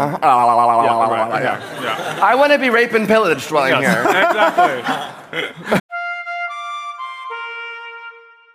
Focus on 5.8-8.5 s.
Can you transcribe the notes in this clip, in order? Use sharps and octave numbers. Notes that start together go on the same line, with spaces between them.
F5
F5
D6
C6
A#4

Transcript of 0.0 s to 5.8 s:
Uh-huh. Yeah, right. Yeah, yeah. I want to be raped and pillaged while I'm here. exactly.